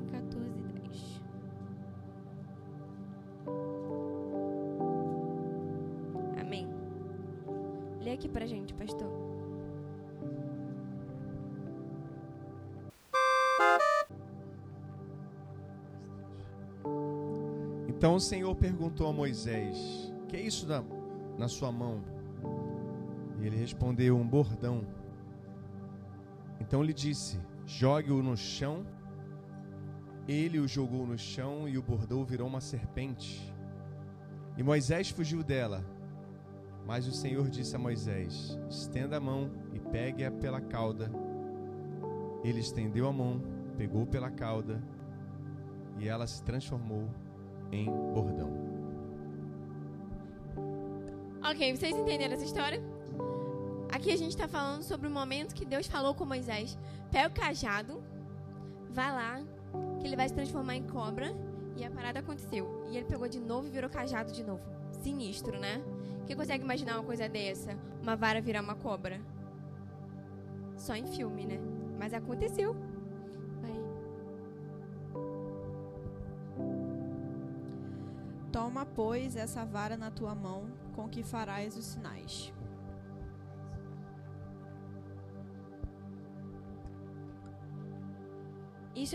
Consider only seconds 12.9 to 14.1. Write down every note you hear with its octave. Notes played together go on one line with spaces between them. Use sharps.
C5 D6
F4 G#4 C5 F5
D5 D#5